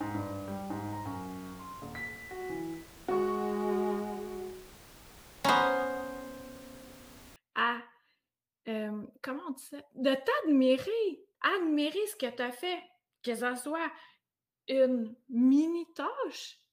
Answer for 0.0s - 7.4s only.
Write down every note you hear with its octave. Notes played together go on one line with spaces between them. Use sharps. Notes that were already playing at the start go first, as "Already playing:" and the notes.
G#2
G2
G3
G#2
A#5
F#2
C6
D#1
B6
F#4
E3
G#3 F#4 C#6
B3 C#4 C5 A#5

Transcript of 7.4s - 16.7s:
à euh, comment on dit ça? De t'admirer, admirer ce que tu as fait, que ce soit une mini tâche,